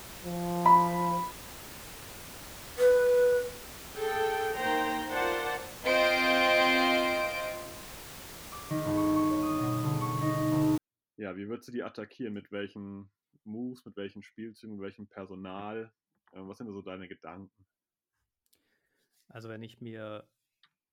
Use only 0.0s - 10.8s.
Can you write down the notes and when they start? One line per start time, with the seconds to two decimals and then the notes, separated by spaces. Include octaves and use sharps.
0.25 F3
0.66 B5
2.78 B4
3.97 G#4 A4 G5
4.57 D#3 A#3 C5 G5 A#5
5.10 F4 A#4 C5 D5 F#5 A5
5.84 C4 F4 C5 D#5 D7
8.52 D6
8.70 D#3
8.85 G1
8.97 C#6
9.16 C#6
9.30 C#5
9.42 D#6
9.60 B2
9.83 D3
10.01 C#6
10.21 D#4
10.52 D2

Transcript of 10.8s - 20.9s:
Ja, wie würdest du die attackieren? Mit welchen Moves, mit welchen Spielzügen, mit welchem Personal? Äh, was sind da so deine Gedanken? Also, wenn ich mir